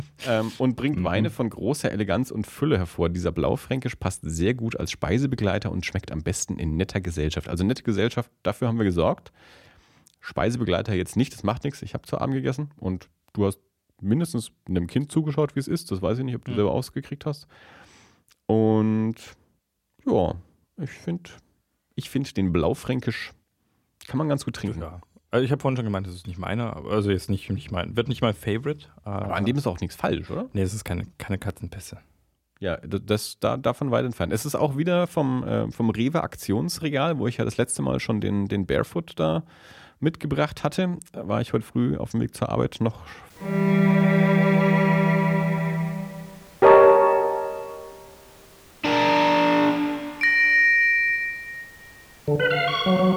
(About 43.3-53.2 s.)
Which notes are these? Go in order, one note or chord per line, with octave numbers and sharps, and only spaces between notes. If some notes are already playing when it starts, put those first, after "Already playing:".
E3 G3
G4 A#4 C#5 D#5 A5
D4 A#4
A#6 D7
D3
B4
F5
C#6
F#3
F#3